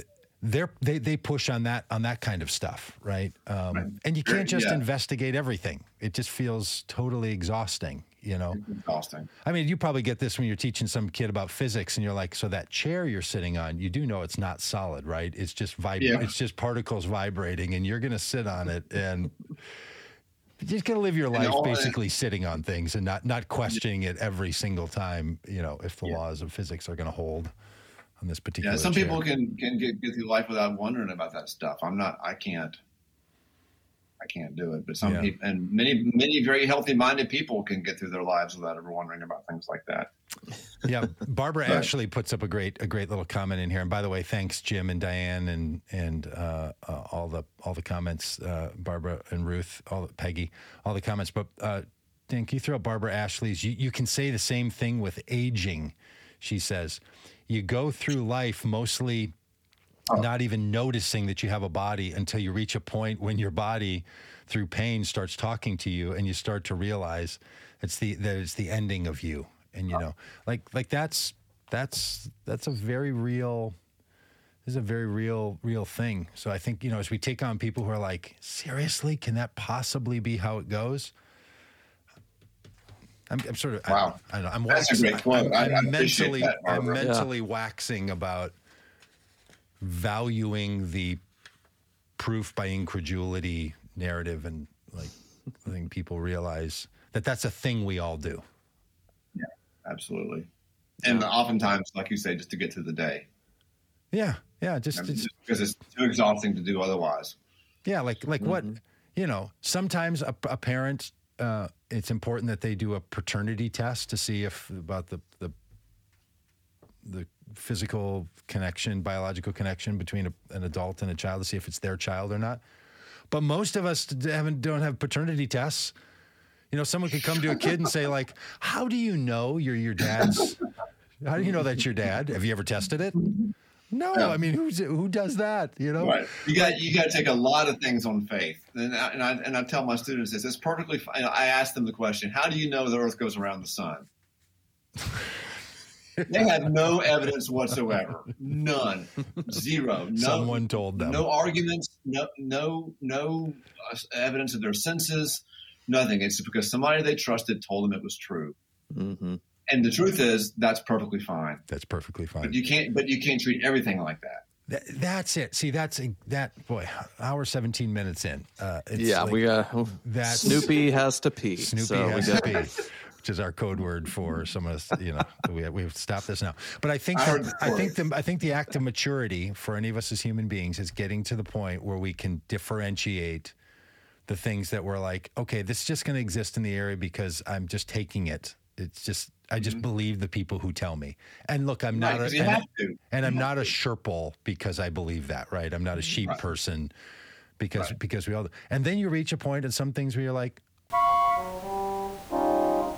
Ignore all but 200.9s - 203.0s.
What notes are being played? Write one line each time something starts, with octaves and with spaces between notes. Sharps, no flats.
F5 B5 C#6
F#3
G3
G3 C#4 D#4 F4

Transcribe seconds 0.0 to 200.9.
They they push on that on that kind of stuff, right? Um, Right. And you can't just Yeah. investigate everything. It just feels totally exhausting, you know. Exhausting. I mean, you probably get this when you're teaching some kid about physics, and you're like, "So that chair you're sitting on, you do know it's not solid, right? It's just vib- Yeah. It's just particles vibrating, and you're going to sit on it, and you're just going to live your life all- basically sitting on things and not not questioning it every single time. You know, if the Yeah. laws of physics are going to hold on this particular. Yeah, some chair. people can can get, get through life without wondering about that stuff. I'm not. I can't. I can't do it. But some Yeah. people and many many very healthy minded people can get through their lives without ever wondering about things like that. yeah, Barbara Ashley puts up a great a great little comment in here. And by the way, thanks Jim and Diane and and uh, uh, all the all the comments, uh, Barbara and Ruth, all Peggy, all the comments. But uh, Dan, can you throw Barbara Ashley's? You you can say the same thing with aging. She says, you go through life mostly. Not even noticing that you have a body until you reach a point when your body, through pain, starts talking to you, and you start to realize it's the that it's the ending of you. And you know like like that's that's that's a very real this is a very real real thing. So i think you know as we take on people who are like seriously? Can that possibly be how it goes I'm, I'm sort of Wow. I, I don't, I'm That's a waxing, great quote. I- I'm, I mentally that, I'm mentally waxing about valuing the proof by incredulity narrative and like I think people realize that that's a thing we all do. Yeah, absolutely. And oftentimes, like you say, just to get to the day. Yeah, yeah, just, I mean, just because it's too exhausting to do otherwise. yeah, like like what mm-hmm. you know. Sometimes a, a parent, uh, it's important that they do a paternity test to see if about the the the physical connection, biological connection between a, an adult and a child to see if it's their child or not. But most of us haven't don't have paternity tests. You know, someone could come to a kid and say like, "How do you know you're your dad's? How do you know that's your dad? Have you ever tested it?" No, Yeah. I mean, who's who does that? You know, Right. You got you got to take a lot of things on faith, and I, and I and I tell my students this. It's perfectly fine. I ask them the question: How do you know the Earth goes around the sun? they have no evidence whatsoever. None. Zero. No, Someone told them. No arguments. No no no uh, evidence of their senses. Nothing. It's because somebody they trusted told them it was true. hmm And the truth is, that's perfectly fine. That's perfectly fine. But you can't. But you can't treat everything like that. Th- that's it. See, that's a, that boy. Hour seventeen minutes in. Uh, it's Yeah, like we got that's Snoopy has to pee. Snoopy so has to be, which is our code word for some of us. You know, we we've stopped this now. But I think I that- I think the I think the act of maturity for any of us as human beings is getting to the point where we can differentiate the things that we're like, okay, this is just going to exist in the area because I'm just taking it. It's just I just believe the people who tell me. And look, I'm Mm-hmm. Right, a, and, and I'm You not a sherple because I believe that, right? I'm not a sheep Right. person because Right. because we all and then you reach a point in some things where you're like,